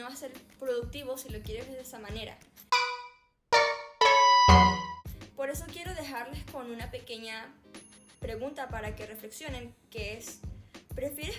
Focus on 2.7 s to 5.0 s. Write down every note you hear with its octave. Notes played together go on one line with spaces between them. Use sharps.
B4 D#6 D7
A#4 D5 C#6
A4 C#5 B5
E2 F#3 C6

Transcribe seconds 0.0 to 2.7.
va a ser productivo si lo quieres de esa manera.